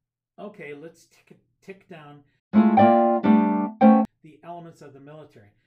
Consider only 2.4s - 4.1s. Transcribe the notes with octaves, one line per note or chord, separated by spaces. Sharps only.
G#3 A3 E4 F4 G#4
A#3 F4 D5 E5 G5
G3 A3 B3 D4 G4
A3 B3 C#4 C5 G5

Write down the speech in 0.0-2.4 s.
okay, let's tick, tick down